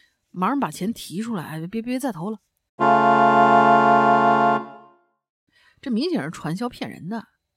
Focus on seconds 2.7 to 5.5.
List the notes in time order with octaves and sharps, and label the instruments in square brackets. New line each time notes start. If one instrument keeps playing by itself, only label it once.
[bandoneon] C#3 A3 F4